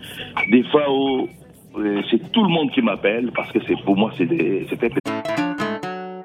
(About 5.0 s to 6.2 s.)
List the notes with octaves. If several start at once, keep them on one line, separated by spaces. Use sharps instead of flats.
A2 A3 C#4
A2 E5
F3 D4 C#5
A2 G#3 A3
F#3